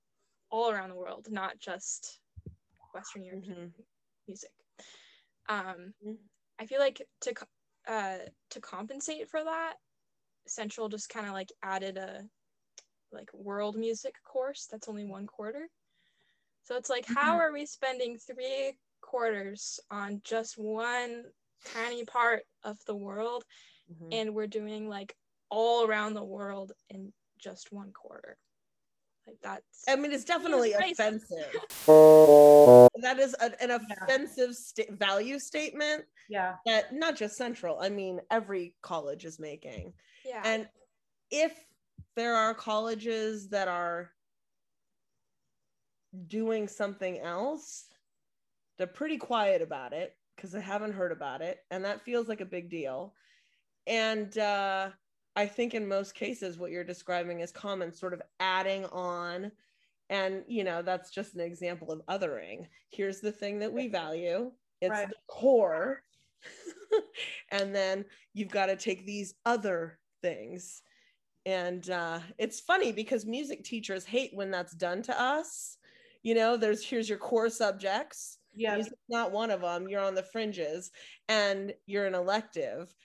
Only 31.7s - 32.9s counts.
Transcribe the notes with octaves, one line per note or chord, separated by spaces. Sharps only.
D#3
D3
B2